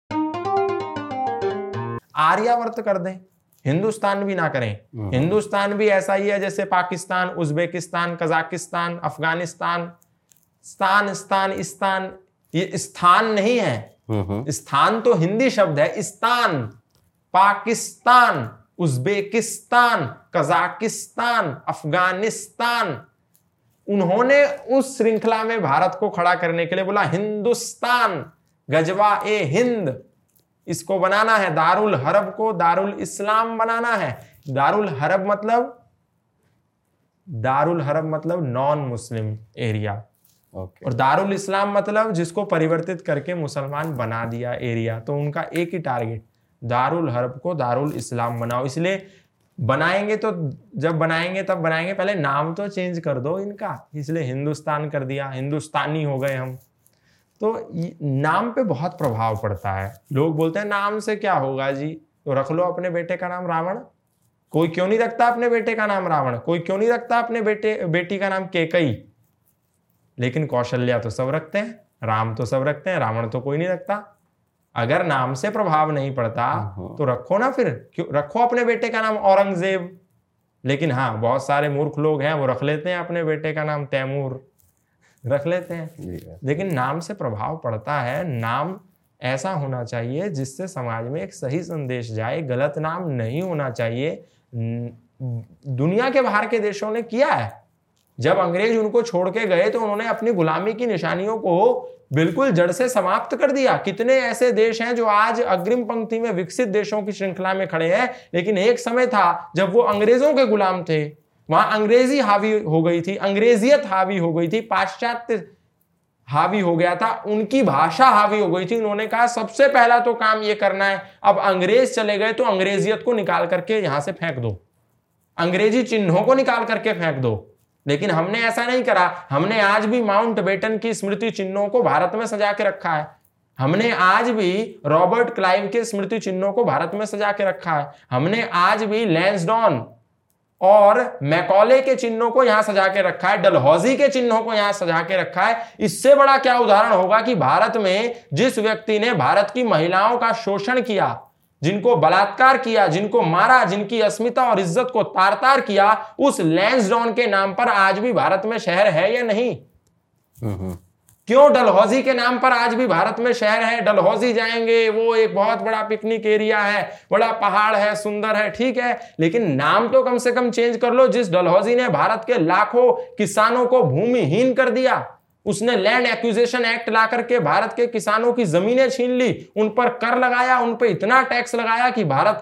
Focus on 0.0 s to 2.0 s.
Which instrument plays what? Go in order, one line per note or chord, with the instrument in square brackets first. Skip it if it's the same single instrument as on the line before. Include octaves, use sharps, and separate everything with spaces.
[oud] D#4
F4
G4
F4
F4
D#4
D4
C4
A#3
G3
G#3
A#2